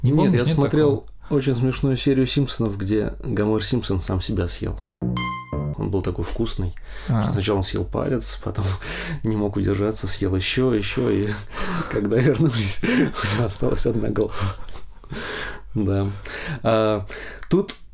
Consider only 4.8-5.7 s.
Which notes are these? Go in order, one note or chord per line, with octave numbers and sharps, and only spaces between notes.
B1
C6
D2